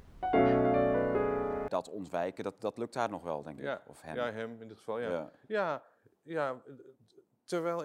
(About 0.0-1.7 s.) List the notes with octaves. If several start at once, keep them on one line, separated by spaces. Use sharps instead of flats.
F#5
B1 B2 A3 C#4 F5
F5
D5
B4
G#4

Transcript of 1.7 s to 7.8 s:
dat ontwijken, dat, dat lukt haar nog wel, denk ik. Ja, Of hem. ja, hem in dit geval, ja. Ja. Ja, Ja, terwijl